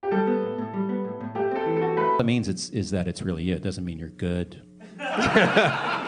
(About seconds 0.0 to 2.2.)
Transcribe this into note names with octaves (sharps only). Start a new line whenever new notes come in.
G4
G3 A4
B3
A2
A2
G3
B3
A2
A2
A3 G4
C4 A4
E3
A4
F#4
A3 B4